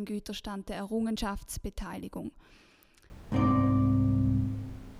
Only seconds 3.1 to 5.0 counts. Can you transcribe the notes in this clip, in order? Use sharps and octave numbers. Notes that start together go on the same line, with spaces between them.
C2 G#2 C4 D#4 D5